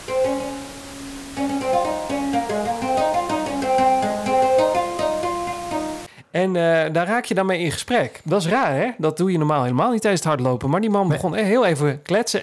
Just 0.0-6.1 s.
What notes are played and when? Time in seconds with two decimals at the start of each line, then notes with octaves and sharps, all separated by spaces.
0.08 C4
0.24 C#4
0.40 C#4
1.37 C#4
1.49 C#4
1.61 C4
1.73 F4
1.85 D#4
2.10 C#4
2.33 A#3
2.49 G#3
2.65 A#3
2.82 C4
2.97 D#4
3.14 F4
3.29 D#4
3.46 C#4
3.62 C4
3.78 C4
4.02 G#3
4.26 C4
4.42 C4
4.58 D#4
4.75 F4
4.99 D#4
5.23 F4
5.47 F4
5.71 D#4